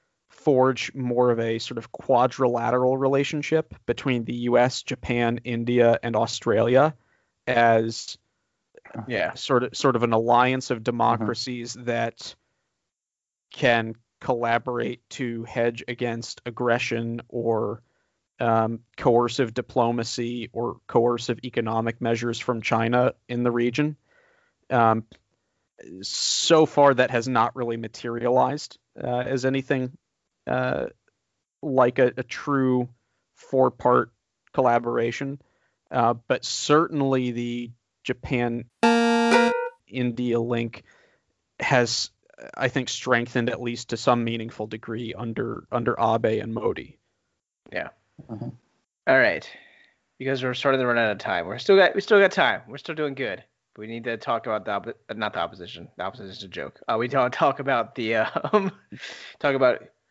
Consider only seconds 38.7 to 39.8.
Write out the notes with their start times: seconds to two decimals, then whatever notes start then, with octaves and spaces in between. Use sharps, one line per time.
38.83 A#3 A5
39.31 A#4 B4 A#5